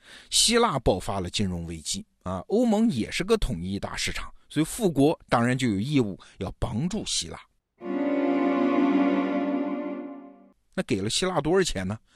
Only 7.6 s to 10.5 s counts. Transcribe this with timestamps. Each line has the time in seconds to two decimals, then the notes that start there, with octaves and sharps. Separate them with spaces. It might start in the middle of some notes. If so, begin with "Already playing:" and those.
7.81 G3 B3 C#4 D4 F4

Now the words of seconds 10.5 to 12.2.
那给了希腊多少钱呢？